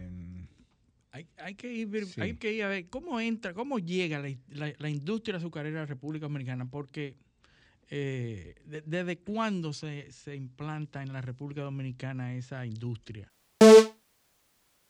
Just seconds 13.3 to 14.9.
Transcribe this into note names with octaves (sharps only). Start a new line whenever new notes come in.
A3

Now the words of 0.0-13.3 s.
hay, que ir, hay que ir a ver cómo entra, cómo llega la, la industria azucarera a la República Dominicana, porque eh, ¿desde cuándo se, implanta en la República Dominicana esa industria?